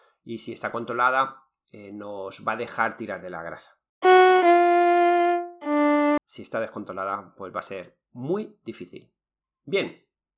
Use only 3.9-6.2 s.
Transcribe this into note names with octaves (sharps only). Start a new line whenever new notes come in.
F#4
F4
D4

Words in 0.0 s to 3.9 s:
y si está controlada eh, nos va a dejar tirar de la grasa.